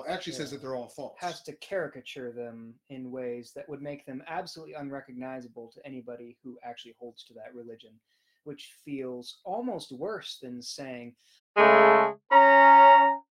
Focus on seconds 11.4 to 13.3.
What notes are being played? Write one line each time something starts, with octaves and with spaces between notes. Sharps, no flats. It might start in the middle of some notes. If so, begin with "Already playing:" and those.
C#3 G#3 A3
C#4 A#5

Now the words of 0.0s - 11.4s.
Actually says that they're all false. has to caricature them in ways that would make them absolutely unrecognizable to anybody who actually holds to that religion, which feels almost worse than saying,